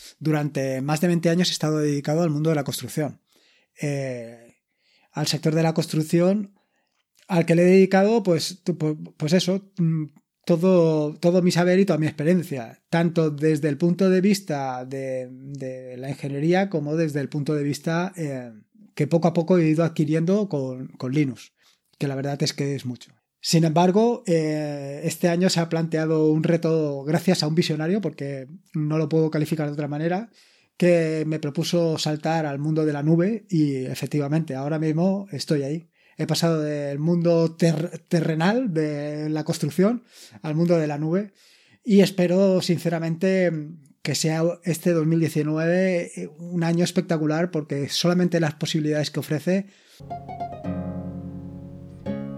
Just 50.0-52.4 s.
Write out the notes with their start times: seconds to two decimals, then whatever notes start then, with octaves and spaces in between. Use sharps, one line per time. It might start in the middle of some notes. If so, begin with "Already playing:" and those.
Already playing: F2 C#3
50.10 F5
50.29 F#5
50.40 F5
50.52 D#5
50.64 F#2 C#3 F3 D#5
52.06 C#3 G#3 C#4 C#5